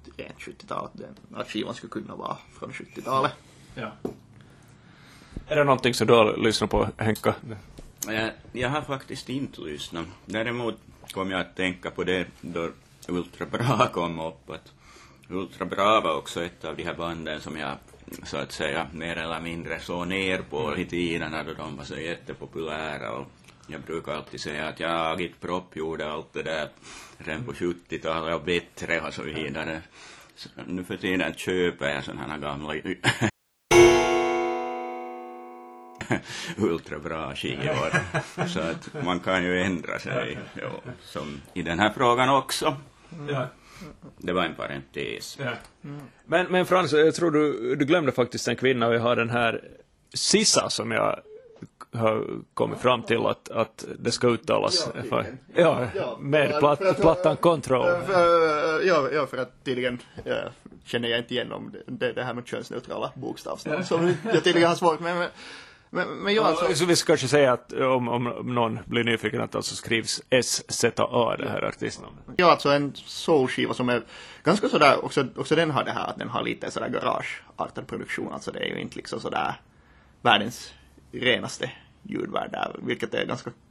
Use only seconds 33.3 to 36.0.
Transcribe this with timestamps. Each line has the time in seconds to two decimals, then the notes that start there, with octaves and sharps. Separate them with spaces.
33.71 A3 B3 F4 G#4 A#4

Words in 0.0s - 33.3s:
rent 70-tal, att skivan skulle kunna vara från 70-talet. Ja. Är det någonting som du har lyssnat på, Henka? Jag, jag har faktiskt inte lyssnat. Däremot kom jag att tänka på det då Ultra Bra kom upp. Att Ultra Bra var också ett av de här banden som jag så att säga mer eller mindre såg ner på i tiderna då de var så jättepopulära. Och jag brukar alltid säga att jag Agit Propp gjorde allt det där redan på 70-talet och bättre och så vidare. Så nu för tiden köper jag sådana här gamla